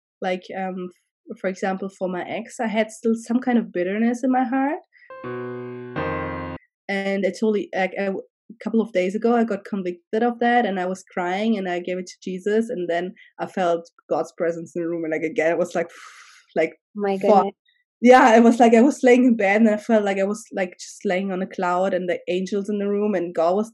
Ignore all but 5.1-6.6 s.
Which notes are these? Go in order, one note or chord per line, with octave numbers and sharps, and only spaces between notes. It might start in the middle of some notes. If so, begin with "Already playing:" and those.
Already playing: C5
B2
F2 D#3 C5